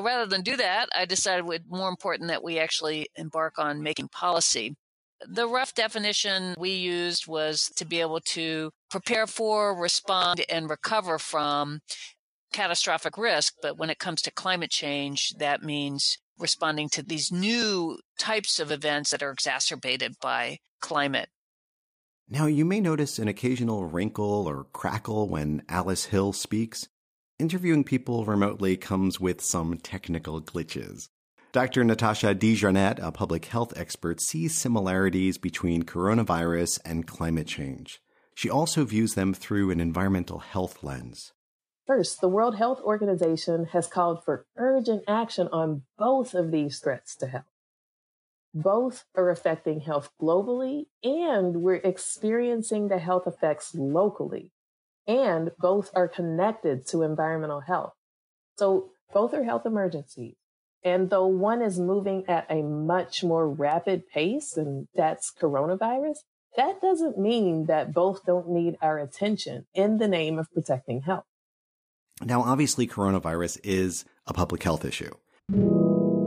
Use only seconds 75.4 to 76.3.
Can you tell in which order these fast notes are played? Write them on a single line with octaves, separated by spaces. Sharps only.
G3 G#3 A#2 E3